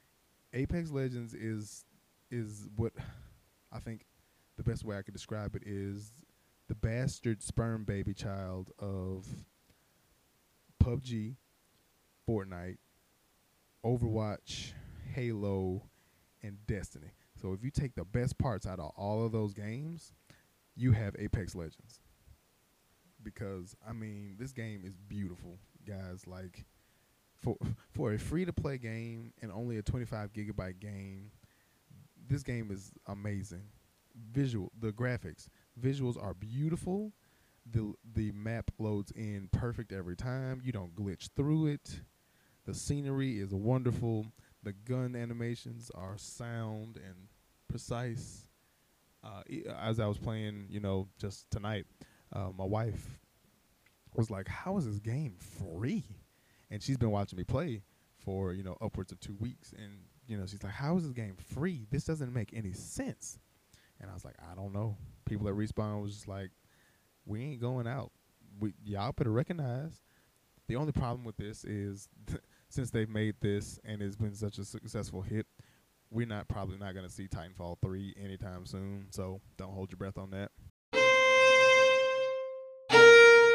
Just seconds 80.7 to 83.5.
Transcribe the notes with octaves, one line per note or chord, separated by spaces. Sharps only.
C5
A#4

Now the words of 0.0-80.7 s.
Apex Legends is is what I think the best way I could describe it is the bastard sperm baby child of PUBG, Fortnite, Overwatch, Halo, and Destiny. So if you take the best parts out of all of those games, you have Apex Legends because I mean this game is beautiful, guys. Like for for a free to play game and only a 25 gigabyte game, this game is amazing. Visual, the graphics, visuals are beautiful. The the map loads in perfect every time. You don't glitch through it. The scenery is wonderful. The gun animations are sound and precise. Uh, as I was playing, you know, just tonight, uh, my wife was like, "How is this game free?" And she's been watching me play for you know upwards of two weeks, and you know she's like, "How is this game free? This doesn't make any sense." And I was like, "I don't know." People at Respawn was just like, "We ain't going out. We y'all better recognize." The only problem with this is since they've made this and it's been such a successful hit, we're not probably not going to see Titanfall 3 anytime soon, so don't hold your breath on that.